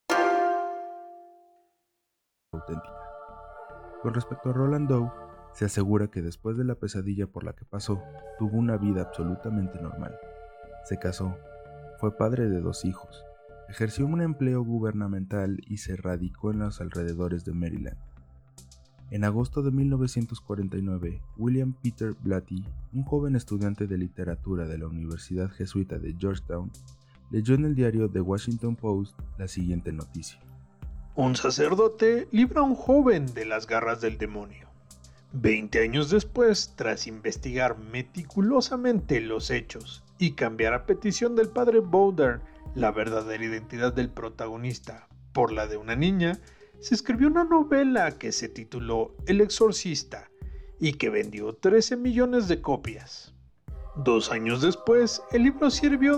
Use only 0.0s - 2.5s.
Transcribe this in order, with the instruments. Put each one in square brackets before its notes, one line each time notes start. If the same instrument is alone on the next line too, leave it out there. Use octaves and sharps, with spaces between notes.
[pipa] F4 G4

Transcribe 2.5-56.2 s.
auténtica. Con respecto a Roland Doe, se asegura que después de la pesadilla por la que pasó, tuvo una vida absolutamente normal. Se casó, fue padre de dos hijos, ejerció un empleo gubernamental y se radicó en los alrededores de Maryland. En agosto de 1949, William Peter Blatty, un joven estudiante de literatura de la Universidad Jesuita de Georgetown, leyó en el diario The Washington Post la siguiente noticia. Un sacerdote libra a un joven de las garras del demonio. Veinte años después, tras investigar meticulosamente los hechos y cambiar a petición del padre Bowder la verdadera identidad del protagonista por la de una niña, se escribió una novela que se tituló El Exorcista y que vendió 13 millones de copias. Dos años después, el libro sirvió